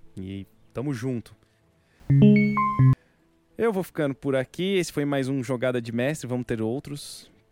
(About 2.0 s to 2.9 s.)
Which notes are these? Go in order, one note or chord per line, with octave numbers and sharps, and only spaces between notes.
C#3
G#3
C#7
C6
C3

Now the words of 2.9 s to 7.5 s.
Eu vou ficando por aqui. Esse foi mais um Jogada de Mestre. Vamos ter outros.